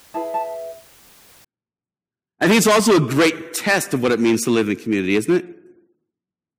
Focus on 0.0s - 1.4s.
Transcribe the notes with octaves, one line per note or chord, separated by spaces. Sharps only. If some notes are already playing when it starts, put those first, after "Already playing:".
E4 G#4 B4 A5
A5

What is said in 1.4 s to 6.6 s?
I think it's also a great test of what it means to live in community, isn't it?